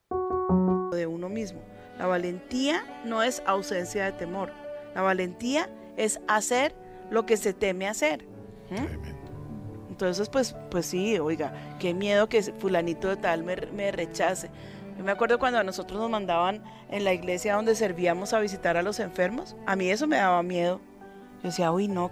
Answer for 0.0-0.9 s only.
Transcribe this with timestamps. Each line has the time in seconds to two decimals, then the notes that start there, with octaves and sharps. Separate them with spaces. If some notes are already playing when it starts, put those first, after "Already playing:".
0.11 F#4
0.30 F#4
0.49 F#3
0.68 F#4